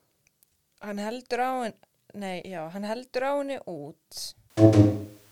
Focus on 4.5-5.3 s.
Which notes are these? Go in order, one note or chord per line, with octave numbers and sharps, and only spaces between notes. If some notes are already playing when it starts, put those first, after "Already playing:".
A2
G#2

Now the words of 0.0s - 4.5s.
Hann heldur á henni, nei, já, hann heldur á henni út,